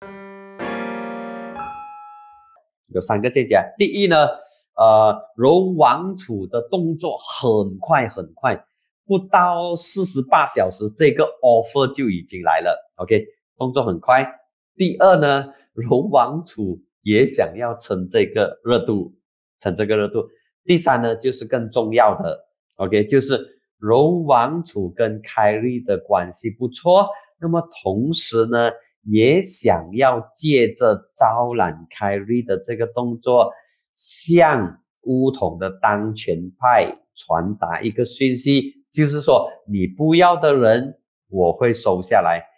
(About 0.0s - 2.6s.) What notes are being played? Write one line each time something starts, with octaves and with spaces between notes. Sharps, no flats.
G3
F3 G3 A#3 C#4 C#5
G#5 E6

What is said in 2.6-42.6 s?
有三个见解。第一呢，呃，柔王储的动作很快很快。不到四十八小时，这个 offer 就已经来了。OK，动作很快。第二呢，龙王储也想要蹭这个热度，蹭这个热度。第三呢，就是更重要的，OK，就是 龙王储跟凯瑞的关系不错，那么同时呢，也想要借着招揽凯瑞的这个动作，向乌统的当权派传达一个讯息。就是说，你不要的人，我会收下来。